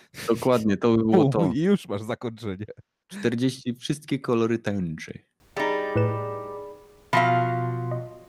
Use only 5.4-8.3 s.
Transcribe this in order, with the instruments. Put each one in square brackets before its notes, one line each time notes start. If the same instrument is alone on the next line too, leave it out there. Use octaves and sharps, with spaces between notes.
[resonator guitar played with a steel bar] G3 D#4 [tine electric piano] G#4 D5 B5
[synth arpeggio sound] A2 B4 E7
[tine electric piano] B2 C6 [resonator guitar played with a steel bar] F3 F#3 F5 [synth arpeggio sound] B5 A#6
[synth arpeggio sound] D#5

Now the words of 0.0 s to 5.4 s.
dokładnie, to by było to. I już masz zakończenie. 40, wszystkie kolory tęczy.